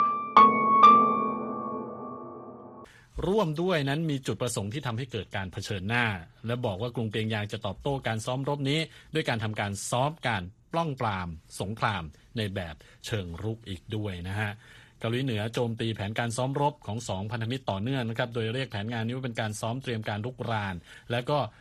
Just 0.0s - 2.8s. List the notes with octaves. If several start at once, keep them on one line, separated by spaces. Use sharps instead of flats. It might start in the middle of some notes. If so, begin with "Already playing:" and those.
Already playing: D6
C#6
D6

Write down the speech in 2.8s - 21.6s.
ร่วมด้วยนั้นมีจุดประสงค์ที่ทำให้เกิดการเผชิญหน้าและบอกว่ากรุงเปียงยางจะตอบโต้การซ้อมรบนี้ด้วยการทำการซ้อมการปล้องปรามสงครามในแบบเชิงรุกอีกด้วยนะฮะเกาหลีเหนือโจมตีแผนการซ้อมรบของสองพันธมิตรต่อเนื่องนะครับโดยเรียกแผนงานนี้ว่าเป็นการซ้อมเตรียมการรุกรานและก็